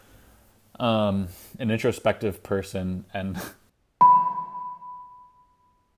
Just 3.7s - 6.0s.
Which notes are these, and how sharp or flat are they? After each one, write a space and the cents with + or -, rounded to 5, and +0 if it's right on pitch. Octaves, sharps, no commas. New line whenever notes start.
B5 +10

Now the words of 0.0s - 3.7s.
um, an introspective person, and